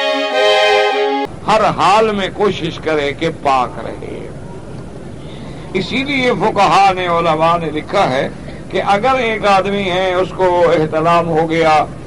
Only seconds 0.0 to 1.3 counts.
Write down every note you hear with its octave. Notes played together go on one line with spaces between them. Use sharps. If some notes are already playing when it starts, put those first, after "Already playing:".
Already playing: C#4 G#4 D#5
G#4 C5 D#5 G5
C#4 G#4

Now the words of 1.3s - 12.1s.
ہر حال میں کوشش کرے کہ پاک رہے۔ اسی لیے فکہ نے، علماء نے لکھا ہے کہ اگر ایک آدمی ہے، اس کو احترام ہو گیا